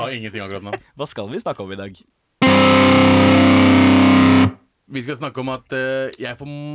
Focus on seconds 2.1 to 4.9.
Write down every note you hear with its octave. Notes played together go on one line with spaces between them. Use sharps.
G2 C4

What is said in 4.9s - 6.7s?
Vi skal snakke om at uh, jeg får